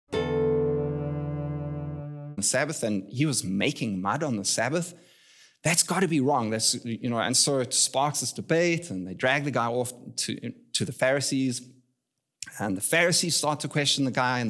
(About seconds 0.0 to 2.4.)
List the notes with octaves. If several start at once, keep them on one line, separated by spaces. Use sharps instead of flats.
E2 D3 A4